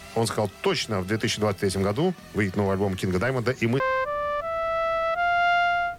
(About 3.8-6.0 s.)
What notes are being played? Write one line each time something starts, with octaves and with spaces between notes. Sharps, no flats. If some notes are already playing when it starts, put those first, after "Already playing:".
Already playing: C5
D5
E5
F5